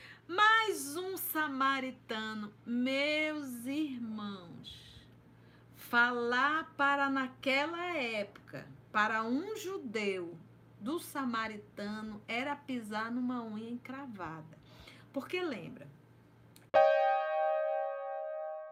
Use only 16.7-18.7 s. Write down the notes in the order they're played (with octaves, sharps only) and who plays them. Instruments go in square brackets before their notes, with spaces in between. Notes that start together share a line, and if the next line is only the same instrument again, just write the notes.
[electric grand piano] C#5 D#5 G5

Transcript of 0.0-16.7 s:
Mais um samaritano, meus irmãos, falar para naquela época, para um judeu do samaritano, era pisar numa unha encravada. Porque lembra,